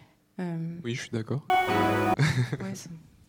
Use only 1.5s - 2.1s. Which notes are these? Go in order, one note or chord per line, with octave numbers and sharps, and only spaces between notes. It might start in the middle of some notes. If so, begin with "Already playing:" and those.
Already playing: F#4
G#2 F#3 B3 E4 B4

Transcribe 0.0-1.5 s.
Euh... Oui, je suis d'accord.